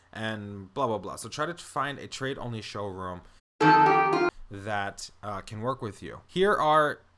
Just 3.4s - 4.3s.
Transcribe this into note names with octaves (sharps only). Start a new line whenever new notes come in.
F2 D#3 A4
G4
F4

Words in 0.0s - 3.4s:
and blah blah blah. So try to find a trade only showroom